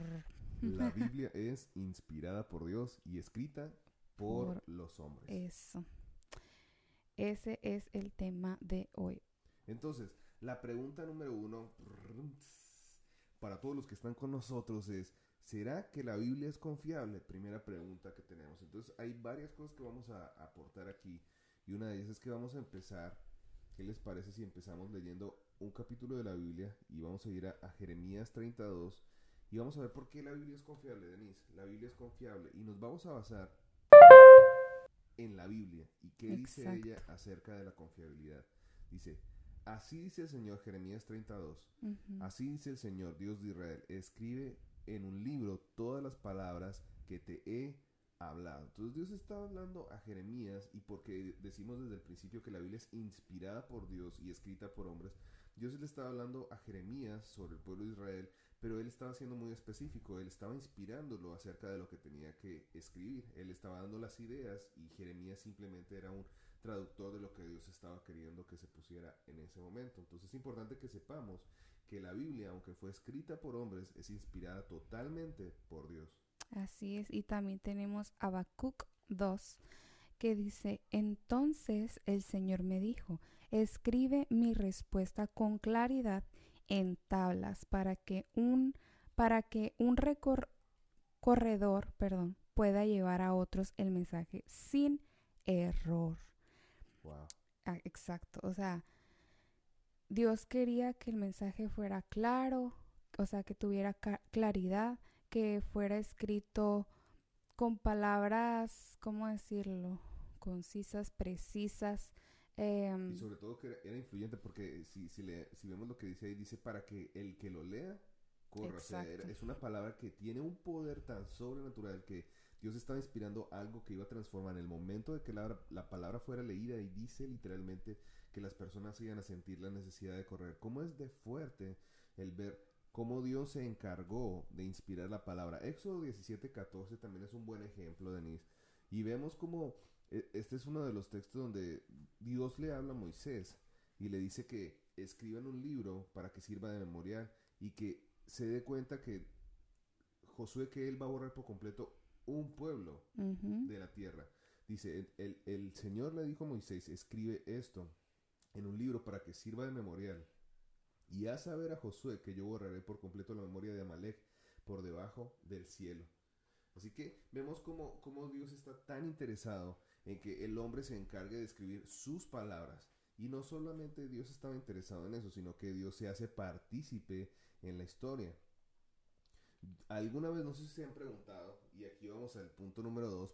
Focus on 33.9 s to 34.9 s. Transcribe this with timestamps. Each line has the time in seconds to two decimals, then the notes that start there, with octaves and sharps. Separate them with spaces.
33.93 D5
34.02 F5
34.11 C5